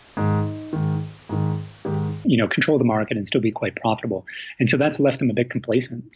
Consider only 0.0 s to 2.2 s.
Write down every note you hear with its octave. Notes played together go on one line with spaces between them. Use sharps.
G#2 D#3 D#4
G#2 D#3
G#2 D#3
G#2 D#3 G4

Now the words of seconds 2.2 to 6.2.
you know control the market and still be quite profitable. And so that's left them a bit complacent.